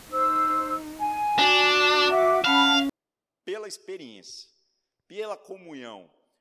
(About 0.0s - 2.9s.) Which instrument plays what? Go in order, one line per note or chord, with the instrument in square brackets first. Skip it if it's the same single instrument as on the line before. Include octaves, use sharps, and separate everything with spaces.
[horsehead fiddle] D#4 [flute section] C5 E6
[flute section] G#5
[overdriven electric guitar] D4 [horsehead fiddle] F#4
[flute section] E5 F#5 D6
[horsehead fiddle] C#4 [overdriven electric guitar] F5 [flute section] F#5 A5 B5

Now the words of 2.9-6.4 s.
pela experiência, pela comunhão,